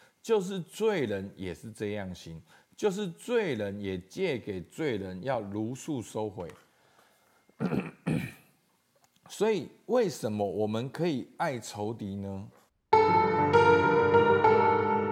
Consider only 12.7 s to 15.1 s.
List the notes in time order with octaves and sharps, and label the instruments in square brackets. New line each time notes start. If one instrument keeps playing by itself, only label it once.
[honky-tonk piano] G2 A4
F3
G2
D3
G2 A#4
F3
G2
D3
G#2 A#4
G3
G#2 A4